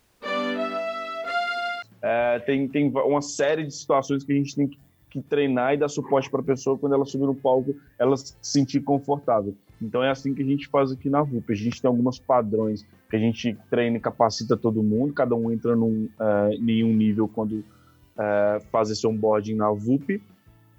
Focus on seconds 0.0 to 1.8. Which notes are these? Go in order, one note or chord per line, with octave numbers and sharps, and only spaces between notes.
G3 B3 D4 D5
E5
F5